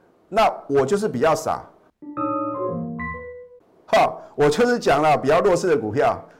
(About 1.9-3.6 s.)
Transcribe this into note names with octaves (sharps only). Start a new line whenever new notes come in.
D4
A#2 D4 D#4 C#5 D#6 E6
F#4 G#4 C5 C#5 C6
G2 E3 A#3
D#2 C6 B6
B4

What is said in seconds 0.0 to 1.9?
那我就是比较傻，